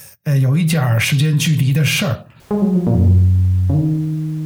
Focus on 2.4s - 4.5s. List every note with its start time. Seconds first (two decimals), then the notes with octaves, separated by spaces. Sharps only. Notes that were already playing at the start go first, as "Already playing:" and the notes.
2.51 G#3
2.62 F#3
2.75 F3
2.87 A#2
2.94 F2
2.99 F#2
3.70 C#3
3.74 D#3